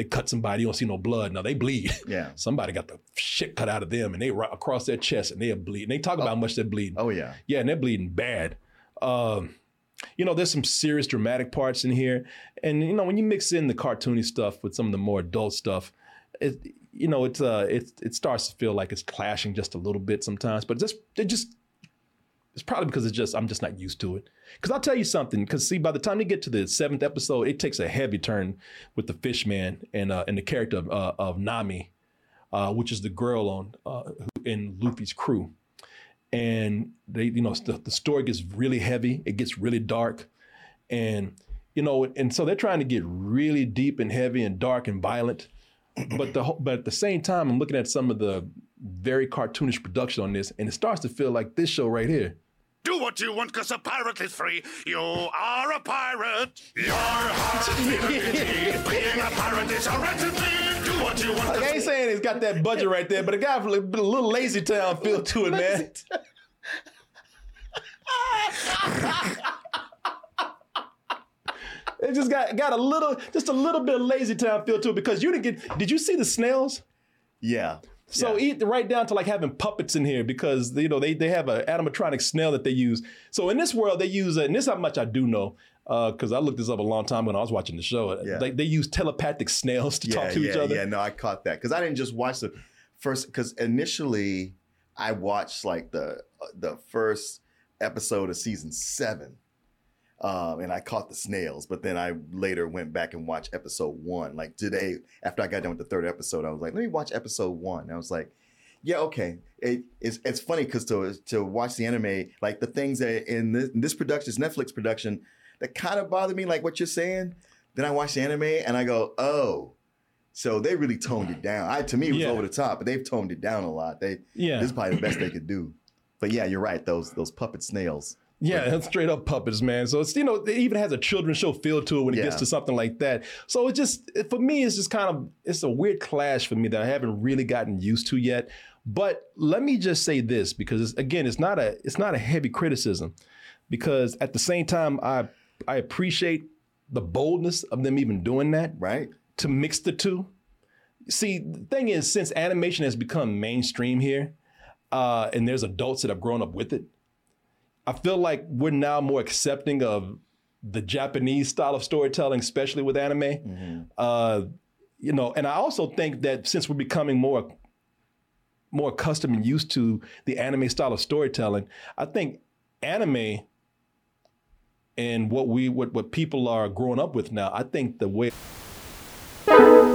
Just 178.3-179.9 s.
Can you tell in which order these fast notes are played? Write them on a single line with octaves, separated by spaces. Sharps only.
G#4 D#4 B4 A4 B3